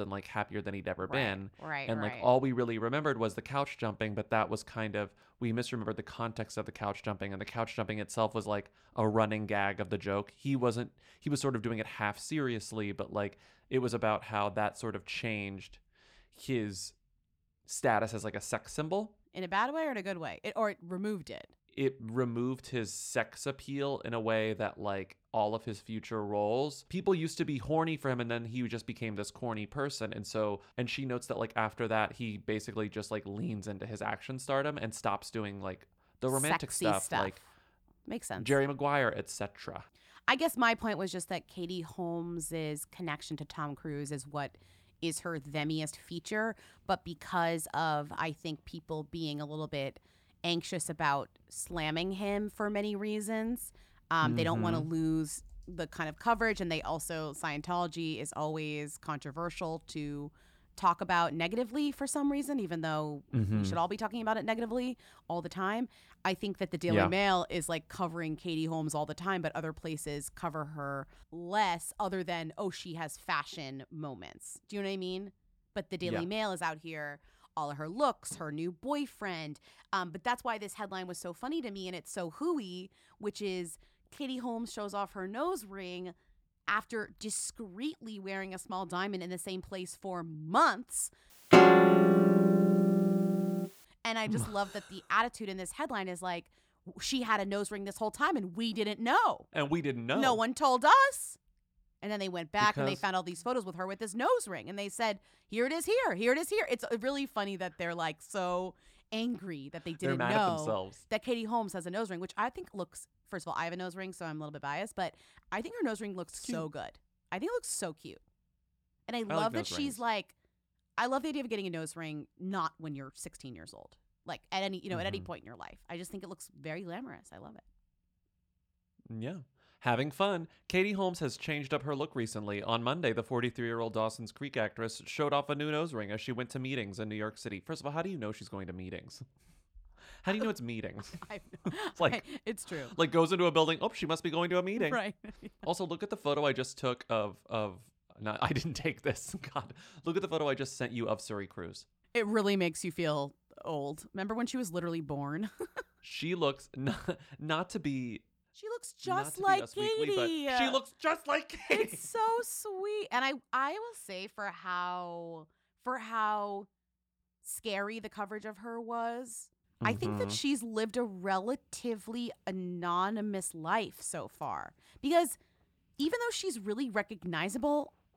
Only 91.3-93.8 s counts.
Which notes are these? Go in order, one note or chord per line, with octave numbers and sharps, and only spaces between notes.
F3 G3 G#3 C#4 D4 F#4